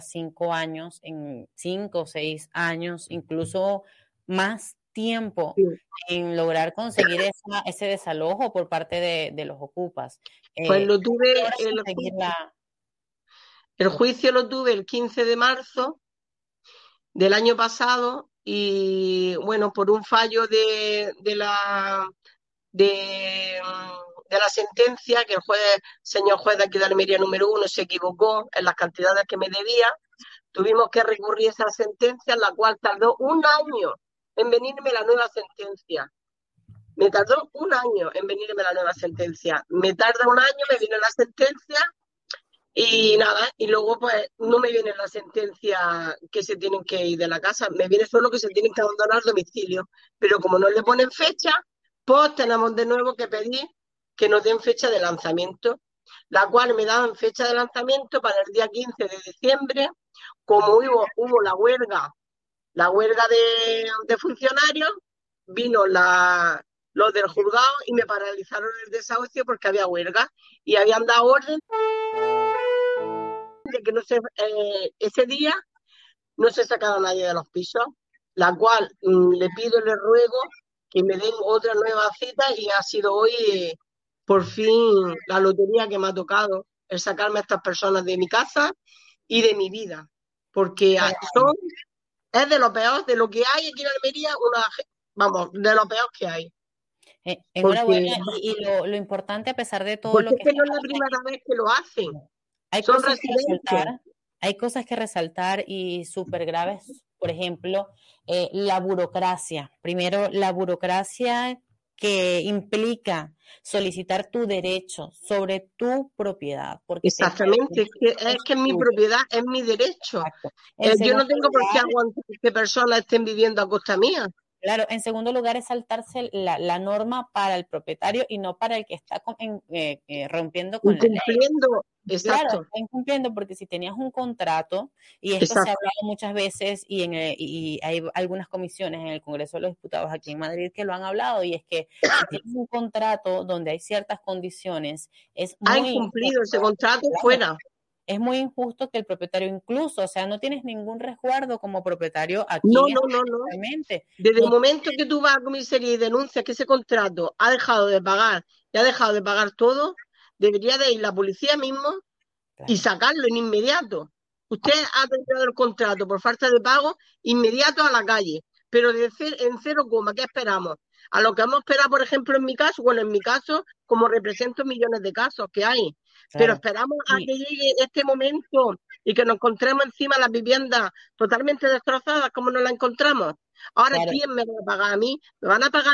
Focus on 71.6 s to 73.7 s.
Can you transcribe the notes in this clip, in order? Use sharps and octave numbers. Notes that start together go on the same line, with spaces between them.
A4
B2 A4
B4
A2 E3 A4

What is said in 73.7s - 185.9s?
de que no se, eh, ese día no se sacaba nadie de los pisos, la cual mm, le pido y le ruego que me den otra nueva cita y ha sido hoy por fin la lotería que me ha tocado el sacarme a estas personas de mi casa y de mi vida, porque son, es de lo peor, de lo que hay aquí en Almería, una, vamos, de lo peor que hay. Eh, enhorabuena, y, lo, importante a pesar de todo lo que... Es que no es la primera vez que lo hacen. Hay Son cosas que resaltar, hay cosas que resaltar y súper graves. Por ejemplo, eh, la burocracia. Primero, la burocracia que implica solicitar tu derecho sobre tu propiedad. Porque Exactamente, es que, es que mi propiedad, es mi derecho. Eh, yo no tengo por qué aguantar que personas estén viviendo a costa mía. Claro, en segundo lugar es saltarse la, norma para el propietario y no para el que está eh, eh, rompiendo con la ley. Exacto. Claro, está incumpliendo porque si tenías un contrato, y esto se ha hablado muchas veces y, en y hay algunas comisiones en el Congreso de los Diputados aquí en Madrid que lo han hablado, y es que si tienes un contrato donde hay ciertas condiciones, es muy... Ha incumplido ese contrato fuera es muy injusto que el propietario incluso, o sea, no tienes ningún resguardo como propietario aquí. No, no, no, no. Desde el momento que tú vas a comisaría y denuncias que ese contrato ha dejado de pagar y ha dejado de pagar todo, debería de ir la policía mismo y sacarlo en inmediato. Usted ha terminado el contrato por falta de pago, inmediato a la calle. Pero de en cero coma, ¿qué esperamos? A lo que hemos esperado, por ejemplo, en mi caso, bueno, en mi caso, como represento millones de casos que hay, pero esperamos a que llegue este momento y que nos encontremos encima las viviendas totalmente destrozadas como nos la encontramos. Ahora, ¿quién me va a pagar a mí? ¿Me van a pagar